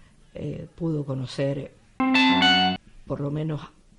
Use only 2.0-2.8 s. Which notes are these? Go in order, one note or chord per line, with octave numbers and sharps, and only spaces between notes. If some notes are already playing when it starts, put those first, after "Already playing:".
Already playing: C4
A5
F#2
F#5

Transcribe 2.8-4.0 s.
por lo menos